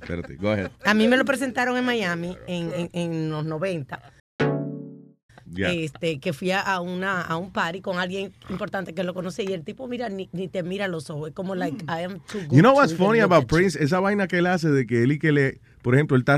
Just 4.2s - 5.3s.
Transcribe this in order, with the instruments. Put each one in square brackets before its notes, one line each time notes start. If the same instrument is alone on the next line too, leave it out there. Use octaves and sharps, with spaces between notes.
[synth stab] D3 F#3 A3 B3 C#4